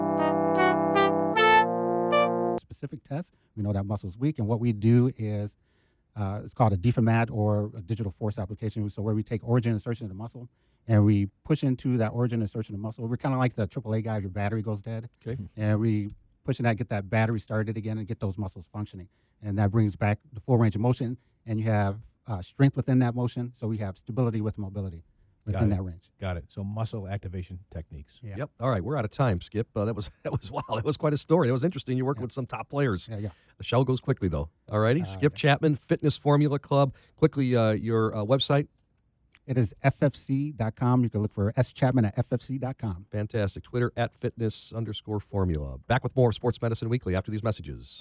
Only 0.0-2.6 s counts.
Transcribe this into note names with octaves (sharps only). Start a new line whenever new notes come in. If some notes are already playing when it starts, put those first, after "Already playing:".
Already playing: G2 E3
D#4
F#4
G4
A#2 F3 A4
D5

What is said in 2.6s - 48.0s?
specific test, we know that muscle's weak. And what we do is uh, it's called a deformat or a digital force application. So where we take origin insertion of the muscle and we push into that origin insertion of the muscle. We're kind of like the AAA guy if your battery goes dead. Okay. And we push in that, get that battery started again and get those muscles functioning. And that brings back the full range of motion. And you have uh, strength within that motion. So we have stability with mobility within that range. Got it. So muscle activation techniques. Yeah. Yep. All right, we're out of time, Skip. Uh, that was that was wow. That was quite a story. That was interesting. You're working with some top players. Yeah, yeah. The show goes quickly though. All righty, Uh, Skip Chapman, Fitness Formula Club. Quickly, uh, your uh, website. It is ffc.com. You can look for S Chapman at ffc.com. Fantastic. Twitter at fitness underscore formula. Back with more of Sports Medicine Weekly after these messages.